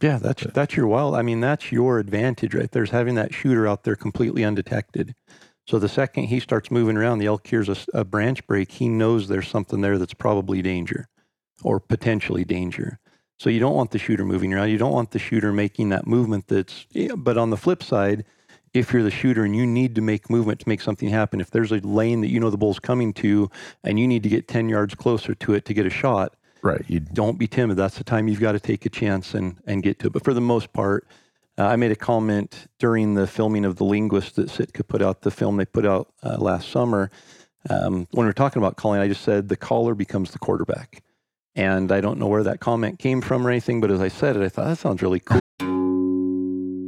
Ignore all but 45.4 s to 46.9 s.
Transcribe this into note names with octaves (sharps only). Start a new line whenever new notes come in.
F#2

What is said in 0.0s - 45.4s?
Yeah, that's that's your well. I mean, that's your advantage right there. Is having that shooter out there completely undetected. So the second he starts moving around, the elk hears a branch break. He knows there's something there that's probably danger, or potentially danger. So you don't want the shooter moving around. You don't want the shooter making that movement. That's. But on the flip side, if you're the shooter and you need to make movement to make something happen, if there's a lane that you know the bull's coming to, and you need to get ten yards closer to it to get a shot, Right. You don't be timid. That's the time you've got to take a chance and, and get to it. But for the most part, uh, I made a comment during the filming of The Linguist that Sitka put out, the film they put out uh, last summer. Um, when we were talking about calling, I just said the caller becomes the quarterback. And I don't know where that comment came from or anything, but as I said it, I thought that sounds really cool.